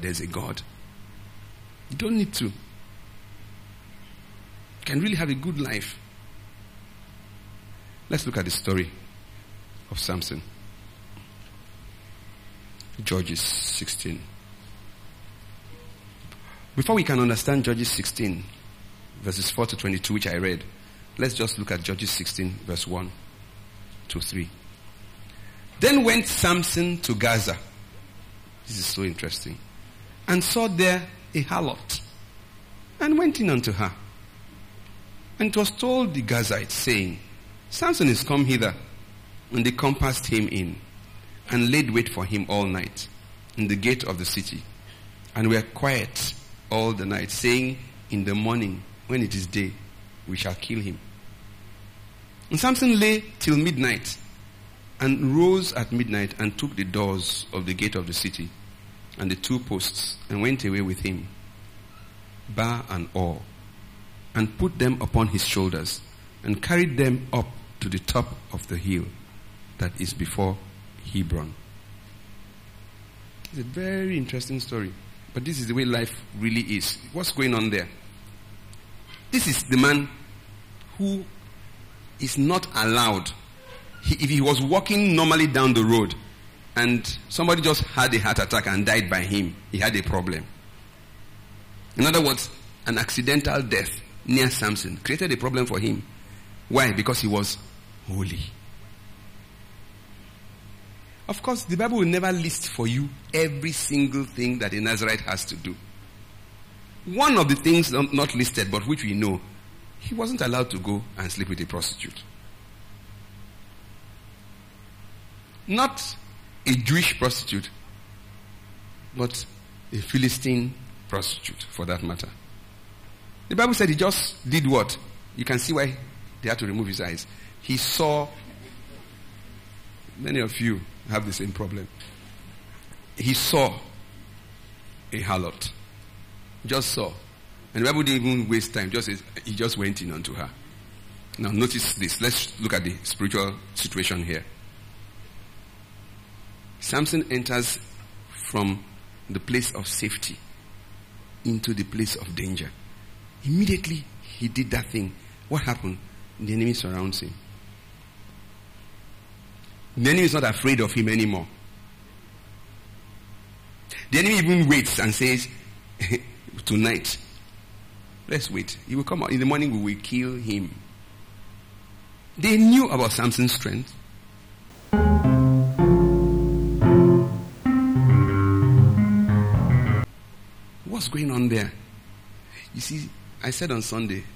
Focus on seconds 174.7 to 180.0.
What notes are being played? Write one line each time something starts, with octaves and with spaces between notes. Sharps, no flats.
D#2 G#3
C3
A1 C#3 F3
A2 C3 F3
C4
C3
G2
G2
C3
G#2
G#3
G#2
F1
B2
G#2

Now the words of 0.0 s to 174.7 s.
there's a God. You don't need to. You can really have a good life. Let's look at the story of Samson. Judges 16. Before we can understand Judges 16, verses 4 to 22, which I read, let's just look at Judges 16, verse 1 to 3. Then went Samson to Gaza. This is so interesting. And saw there a harlot. And went in unto her. And it was told the Gazites, saying, Samson is come hither. And they compassed him in, and laid wait for him all night, in the gate of the city, and were quiet all the night, saying, In the morning, when it is day, we shall kill him. And Samson lay till midnight, and rose at midnight, and took the doors of the gate of the city, and the two posts, and went away with him, bar and all, and put them upon his shoulders, and carried them up to the top of the hill that is before Hebron. It's a very interesting story. But this is the way life really is. What's going on there? This is the man who is not allowed. He, if he was walking normally down the road and somebody just had a heart attack and died by him, he had a problem. In other words, an accidental death near Samson created a problem for him. Why? Because he was holy. Of course, the Bible will never list for you every single thing that a Nazarite has to do. One of the things not listed, but which we know, he wasn't allowed to go and sleep with a prostitute. Not a Jewish prostitute, but a Philistine prostitute, for that matter. The Bible said he just did what? You can see why they had to remove his eyes. He saw, many of you have the same problem. He saw a harlot. Just saw. And the Bible didn't even waste time. Just he just went in onto her. Now notice this. Let's look at the spiritual situation here. Samson enters from the place of safety into the place of danger. Immediately he did that thing. What happened? The enemy surrounds him. The enemy is not afraid of him anymore. The enemy even waits and says, Tonight, let's wait. He will come out. In the morning, we will kill him. They knew about Samson's strength.